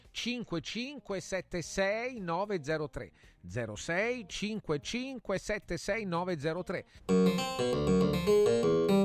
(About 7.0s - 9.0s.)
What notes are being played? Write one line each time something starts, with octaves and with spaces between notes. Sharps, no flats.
F#2
F3
C4
B2
D2
F#2
D2
F3
G#3
A#2
E2
G3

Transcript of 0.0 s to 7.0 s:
5576 903 06 5576 903